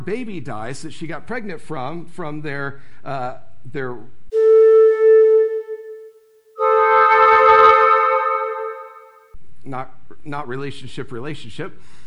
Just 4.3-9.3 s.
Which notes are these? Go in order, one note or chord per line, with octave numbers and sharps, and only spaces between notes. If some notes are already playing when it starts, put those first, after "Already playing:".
A4
A4 C5 D#6 E6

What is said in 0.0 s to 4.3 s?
baby dies that she got pregnant from, from their, uh, their